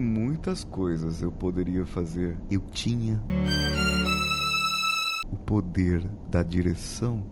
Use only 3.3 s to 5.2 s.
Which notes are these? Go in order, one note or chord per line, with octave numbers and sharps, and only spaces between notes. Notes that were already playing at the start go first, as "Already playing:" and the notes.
Already playing: D2 D3 F#3
G6
F6
E6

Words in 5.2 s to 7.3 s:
o poder da direção,